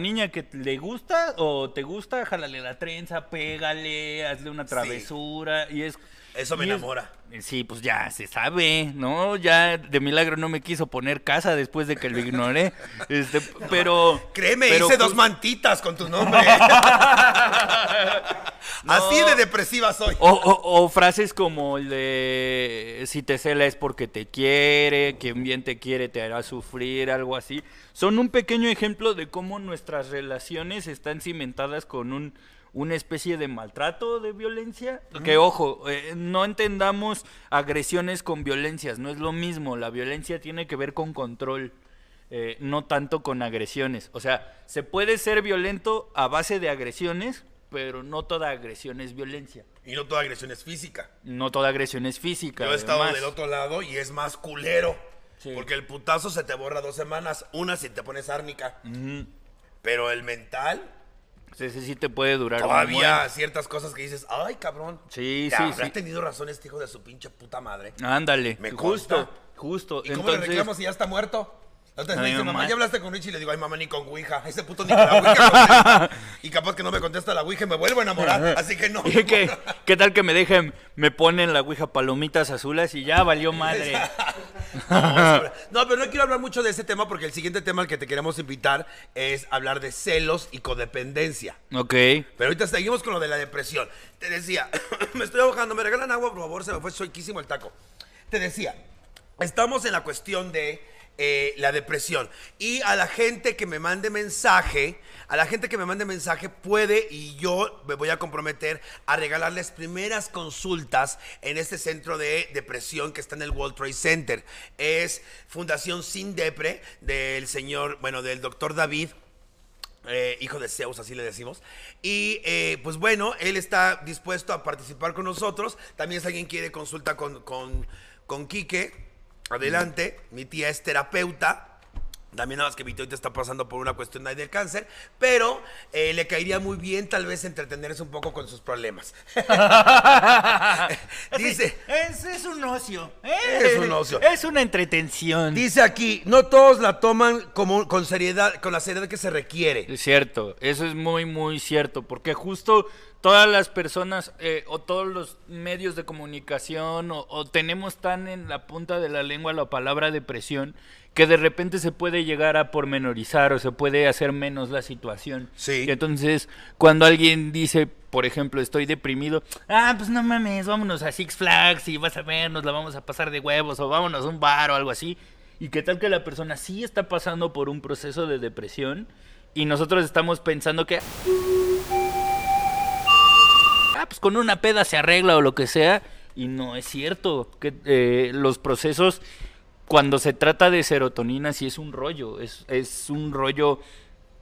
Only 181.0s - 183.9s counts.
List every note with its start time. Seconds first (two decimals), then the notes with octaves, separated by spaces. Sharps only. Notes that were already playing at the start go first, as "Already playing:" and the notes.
181.25 F#4
181.90 G5
183.07 D6 F7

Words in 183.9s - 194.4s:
ah, pues con una peda se arregla o lo que sea. Y no es cierto. Que eh, los procesos, cuando se trata de serotonina, sí es un rollo. Es, es un rollo